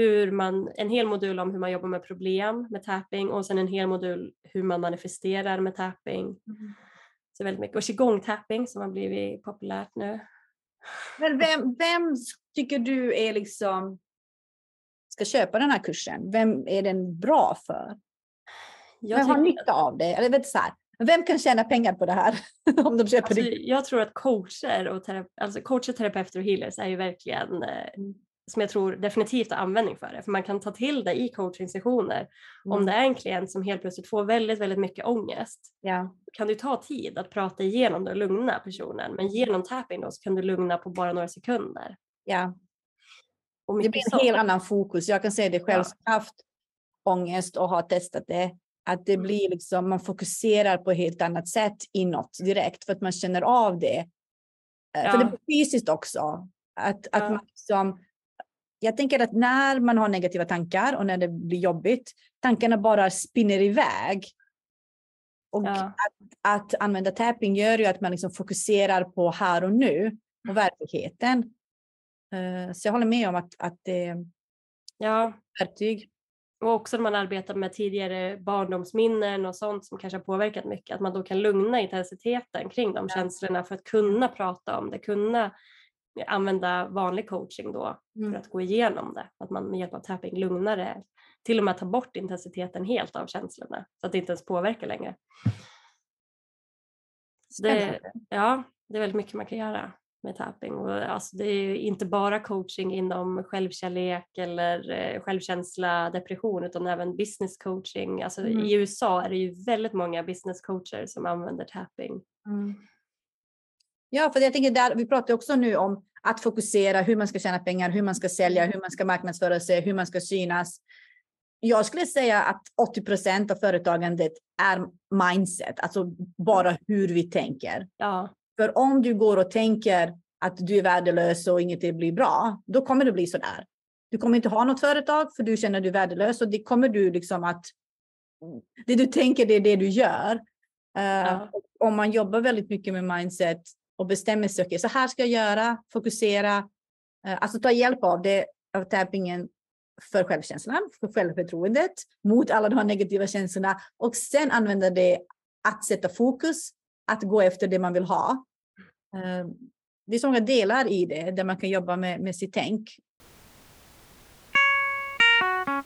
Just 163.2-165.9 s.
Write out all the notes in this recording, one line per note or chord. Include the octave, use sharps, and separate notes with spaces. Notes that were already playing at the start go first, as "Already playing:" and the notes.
C#5
A#4
F#4
C#4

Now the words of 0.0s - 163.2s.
hur man, en hel modul om hur man jobbar med problem med tapping och sen en hel modul hur man manifesterar med tapping. Mm. Så väldigt mycket. Och qigong-tapping som har blivit populärt nu. Men vem, vem tycker du är liksom ska köpa den här kursen? Vem är den bra för? Jag vem har nytta av det? Eller vet så här, vem kan tjäna pengar på det här? om de köper alltså, det? Jag tror att coacher, och alltså coacher, terapeuter och healers är ju verkligen eh, som jag tror definitivt har användning för det. För man kan ta till det i coaching-sessioner. Mm. Om det är en klient som helt plötsligt får väldigt, väldigt mycket ångest. Ja. kan du ta tid att prata igenom det och lugna personen. Men genom tapping då så kan du lugna på bara några sekunder. Ja, det blir en helt annan fokus. Jag kan säga det själv som ja. haft ångest och har testat det. Att det mm. blir liksom, man fokuserar på ett helt annat sätt inåt direkt för att man känner av det. Ja. Eh, för det blir fysiskt också. Att, att man liksom, jag tänker att när man har negativa tankar och när det blir jobbigt, tankarna bara spinner iväg. Och ja. att, att, använda tapping gör ju att man liksom fokuserar på här och nu och verkligheten. Uh, så jag håller med om att, att det är ja. verktyg. Och också när man arbetar med tidigare barndomsminnen och sånt som kanske har påverkat mycket, att man då kan lugna intensiteten kring de ja. känslorna för att kunna prata om det, kunna använda vanlig coaching då mm. för att gå igenom det. Att man med hjälp av tapping lugnar det, till och med tar bort intensiteten helt av känslorna så att det inte ens påverkar längre. Det, ja, det är väldigt mycket man kan göra med tapping. Och alltså det är inte bara coaching inom självkärlek eller eh, självkänsla, depression utan även business coaching. Alltså mm. I USA är det ju väldigt många business coacher som använder tapping. Mm. Ja, för jag tänker där, vi pratar också nu om att fokusera hur man ska tjäna pengar, hur man ska sälja, hur man ska marknadsföra sig, hur man ska synas. Jag skulle säga att 80 procent av företagandet är mindset, alltså bara hur vi tänker. Ja. För om du går och tänker att du är värdelös och inget blir bra, då kommer det bli så där. Du kommer inte ha något företag för du känner dig värdelös och det kommer du liksom att... Det du tänker, det är det du gör. Uh, ja. Om man jobbar väldigt mycket med mindset och bestämmer sig, okay, så här ska jag göra, fokusera, uh, alltså ta hjälp av det, av tappingen för självkänslan, för självförtroendet, mot alla de här negativa känslorna och sen använda det att sätta fokus att gå efter det man vill ha. Eh, det är så många delar i det där man kan jobba med, med sitt tänk